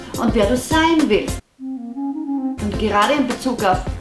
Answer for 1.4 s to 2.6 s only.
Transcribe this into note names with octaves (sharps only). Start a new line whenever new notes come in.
C4
A#3
C#4
D#4
C#4
C4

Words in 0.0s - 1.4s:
und wer du sein willst.